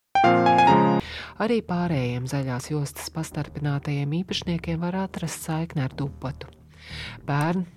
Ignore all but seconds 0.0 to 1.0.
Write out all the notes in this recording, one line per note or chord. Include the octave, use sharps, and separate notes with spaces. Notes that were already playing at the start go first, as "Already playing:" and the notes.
G5
A#2 F3 C4 F5
G#5
G#5
C#3 F3 G#3 A#5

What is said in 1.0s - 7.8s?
Arī pārējiem zaļās jostas pastarpinātajiem īpašniekiem var atrast saikni ar Dupatu. Pērn,